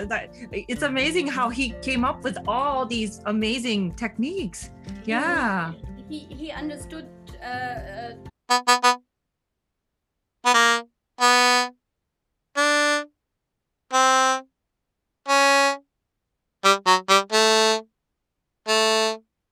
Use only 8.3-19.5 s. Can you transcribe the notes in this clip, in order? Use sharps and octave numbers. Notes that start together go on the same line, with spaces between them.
B3
B3
B3
B3
A#3
B3
D4
C4
C#4
G3
F#3
G3
A3
A3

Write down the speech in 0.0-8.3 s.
That, it's amazing how he came up with all these amazing techniques. Yeah. He, he understood uh, uh,